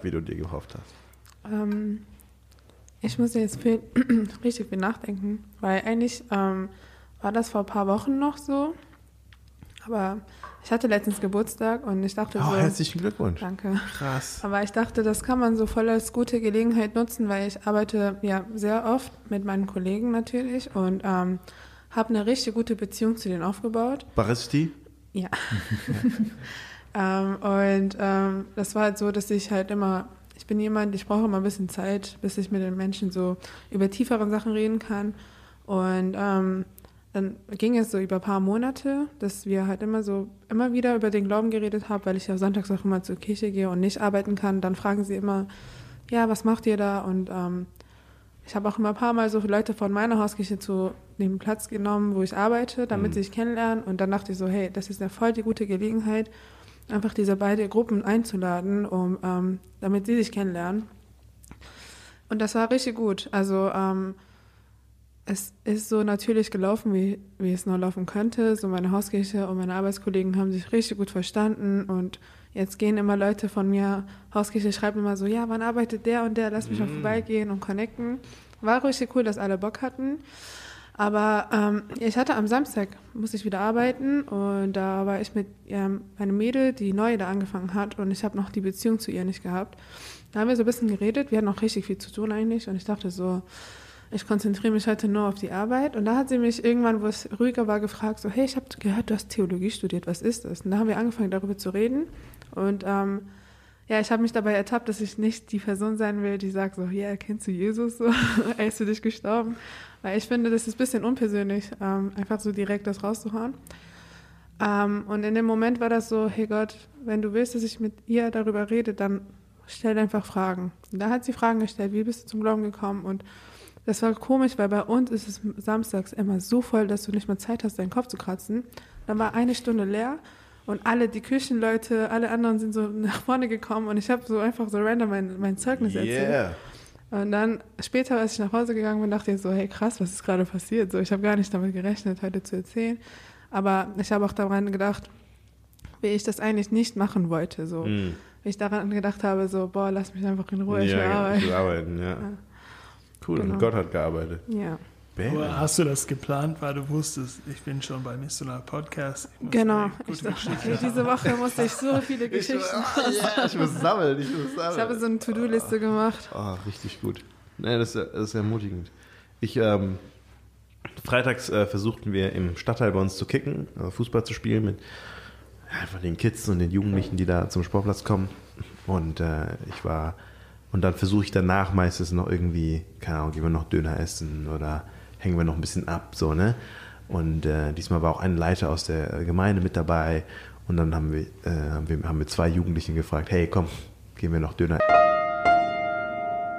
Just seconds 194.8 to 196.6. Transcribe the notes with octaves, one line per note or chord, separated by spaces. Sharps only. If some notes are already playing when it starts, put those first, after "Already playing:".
Already playing: D#5
F5
D#5
F5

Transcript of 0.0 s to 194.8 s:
wie du dir gehofft hast. Ähm, ich muss jetzt viel, richtig viel nachdenken, weil eigentlich ähm, war das vor ein paar Wochen noch so. Aber ich hatte letztens Geburtstag und ich dachte Oh, so. herzlichen Glückwunsch. Danke. Krass. Aber ich dachte, das kann man so voll als gute Gelegenheit nutzen, weil ich arbeite ja sehr oft mit meinen Kollegen natürlich und ähm, habe eine richtig gute Beziehung zu denen aufgebaut. Baristi? Ja. ähm, und ähm, das war halt so, dass ich halt immer, ich bin jemand, ich brauche immer ein bisschen Zeit, bis ich mit den Menschen so über tiefere Sachen reden kann. Und ähm, dann ging es so über ein paar Monate, dass wir halt immer so, immer wieder über den Glauben geredet haben, weil ich ja sonntags auch immer zur Kirche gehe und nicht arbeiten kann. Dann fragen sie immer, ja, was macht ihr da? Und ähm, ich habe auch immer ein paar Mal so Leute von meiner Hauskirche zu dem Platz genommen, wo ich arbeite, damit Mhm. sie sich kennenlernen. Und dann dachte ich so, hey, das ist ja voll die gute Gelegenheit, einfach diese beiden Gruppen einzuladen, um, ähm, damit sie sich kennenlernen. Und das war richtig gut. Also ähm, es ist so natürlich gelaufen, wie, wie es nur laufen könnte. So meine Hauskirche und meine Arbeitskollegen haben sich richtig gut verstanden und jetzt gehen immer Leute von mir, Hauskirche schreiben immer so, ja, wann arbeitet der und der, lass mich mal vorbeigehen und connecten. War richtig cool, dass alle Bock hatten. Aber ähm, ich hatte am Samstag, musste ich wieder arbeiten und da war ich mit ähm, einem Mädel, die neu da angefangen hat und ich habe noch die Beziehung zu ihr nicht gehabt. Da haben wir so ein bisschen geredet, wir hatten noch richtig viel zu tun eigentlich und ich dachte so, ich konzentriere mich heute nur auf die Arbeit. Und da hat sie mich irgendwann, wo es ruhiger war, gefragt, so, hey, ich habe gehört, du hast Theologie studiert, was ist das? Und da haben wir angefangen, darüber zu reden. Und ähm, ja, ich habe mich dabei ertappt, dass ich nicht die Person sein will, die sagt so, ja, kennst du Jesus? So, er ist für dich gestorben. Weil ich finde, das ist ein bisschen unpersönlich, ähm, einfach so direkt das rauszuhauen. Ähm, und in dem Moment war das so, hey Gott, wenn du willst, dass ich mit ihr darüber rede, dann stell einfach Fragen. Und da hat sie Fragen gestellt, wie bist du zum Glauben gekommen? Und das war komisch, weil bei uns ist es samstags immer so voll, dass du nicht mal Zeit hast, deinen Kopf zu kratzen. Dann war eine Stunde leer und alle, die Küchenleute, alle anderen sind so nach vorne gekommen und ich habe so einfach so random mein, mein Zeugnis erzählt. Yeah. Und dann später, als ich nach Hause gegangen bin, dachte ich so, hey krass, was ist gerade passiert? So, ich habe gar nicht damit gerechnet, heute zu erzählen. Aber ich habe auch daran gedacht, wie ich das eigentlich nicht machen wollte. So, Mm. wie ich daran gedacht habe, so, boah, lass mich einfach in Ruhe, ich will ja, arbeiten. ich will arbeiten, ja. Cool, und Genau. Gott hat gearbeitet. Ja, Bam. Aber hast du das geplant, weil du wusstest, ich bin schon bei Missionar Podcast? Ich genau. Ich gute dachte, diese Woche musste ich so viele Ich, Geschichten. ah, ja, ich muss sammeln, ich muss sammeln. Ich habe so eine To-Do-Liste gemacht. Oh, richtig gut. Nee, das, ist- das ist ermutigend. Ich, ähm, freitags äh, versuchten wir im Stadtteil bei uns zu kicken, also Fußball zu spielen mit einfach den Kids und den Jugendlichen, die da zum Sportplatz kommen. Und äh, ich war Und dann versuche ich danach meistens noch irgendwie, keine Ahnung, gehen wir noch Döner essen oder hängen wir noch ein bisschen ab, so, ne? Und äh, diesmal war auch ein Leiter aus der Gemeinde mit dabei. Und dann haben wir, äh, haben wir, haben wir zwei Jugendlichen gefragt, hey, komm, gehen wir noch Döner